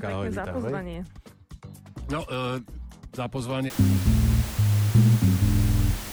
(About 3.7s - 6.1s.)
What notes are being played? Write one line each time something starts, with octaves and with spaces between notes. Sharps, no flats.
G2 G3 C4
D#1 A#1 A3
G#2
A#2 G#3 A3
G2 F#3 C4
E1 G#2 D4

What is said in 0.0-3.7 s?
Zuzka, ahoj, za pozvanie. No, e, za pozvanie,